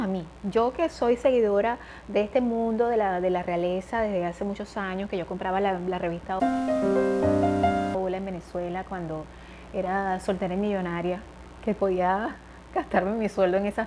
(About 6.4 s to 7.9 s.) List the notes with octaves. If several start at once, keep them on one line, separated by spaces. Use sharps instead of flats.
C4 F5
D#5
G3
C5
G2 D#5
F5
G2 F5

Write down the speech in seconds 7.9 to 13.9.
Hola en Venezuela cuando era soltera y millonaria, que podía gastarme mi sueldo en esas